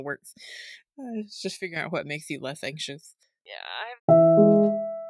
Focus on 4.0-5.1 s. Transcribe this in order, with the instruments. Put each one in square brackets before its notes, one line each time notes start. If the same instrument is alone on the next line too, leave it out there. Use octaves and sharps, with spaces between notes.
[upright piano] E3 E5
G#3